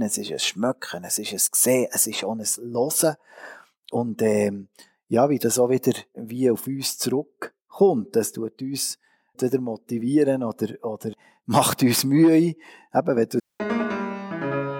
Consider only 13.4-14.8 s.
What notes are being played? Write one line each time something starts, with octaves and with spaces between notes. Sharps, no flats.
G#3
A#3
G#3
G3
E3
C#3
C#3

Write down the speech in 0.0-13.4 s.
es ist ein Schmöcken, es ist ein Sehen, es ist auch ein Hören. Und, ähm, ja, wie das auch wieder wie auf uns zurückkommt, das tut uns wieder motivieren oder, oder macht uns Mühe. Eben, wenn du